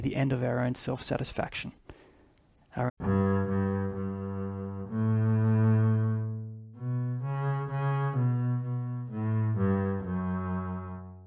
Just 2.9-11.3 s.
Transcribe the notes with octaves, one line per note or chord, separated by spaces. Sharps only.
G2
G2
G2
A2
B2
C#3
C#3
B2
B2
A2
G2
F#2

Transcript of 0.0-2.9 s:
the end of our own self satisfaction, our